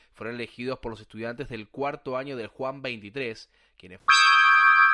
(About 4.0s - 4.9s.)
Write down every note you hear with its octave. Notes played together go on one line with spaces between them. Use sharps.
C#6 D#6 E6 G6 G#6 D7